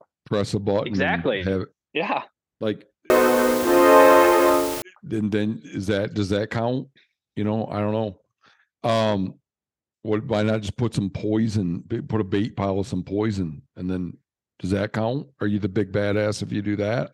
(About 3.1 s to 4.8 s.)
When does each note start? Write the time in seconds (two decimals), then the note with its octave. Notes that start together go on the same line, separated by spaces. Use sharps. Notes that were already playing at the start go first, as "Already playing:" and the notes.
Already playing: B3 D#4 F#4 A4 C5
3.63 C#4 F4 A4 C5 D#5